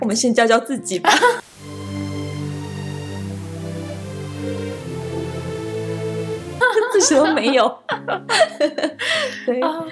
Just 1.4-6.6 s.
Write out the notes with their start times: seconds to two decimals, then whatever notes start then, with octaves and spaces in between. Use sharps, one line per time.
1.53 G2 D3 C6
2.31 G2 D3 A#5
3.11 G2 E3
3.50 D5
3.89 G2 D3 C5
4.29 A#4
4.68 F2 C3 E3 A4
5.48 A2 E3
6.26 F2 D3 F4